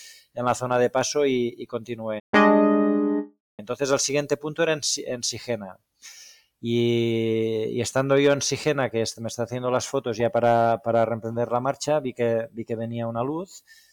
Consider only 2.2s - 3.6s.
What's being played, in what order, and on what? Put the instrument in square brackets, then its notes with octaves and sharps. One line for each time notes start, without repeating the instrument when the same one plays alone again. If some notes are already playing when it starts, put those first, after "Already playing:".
[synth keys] G3 G#3 D4 D#5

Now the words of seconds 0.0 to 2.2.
en la zona de paso y, continué.